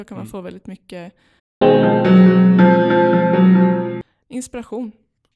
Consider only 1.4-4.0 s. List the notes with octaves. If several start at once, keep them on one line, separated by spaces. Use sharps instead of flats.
B2 D#3 G#3 C4
F3
F#3
F#3
F3
F3
F3
F#3
F3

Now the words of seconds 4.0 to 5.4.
inspiration.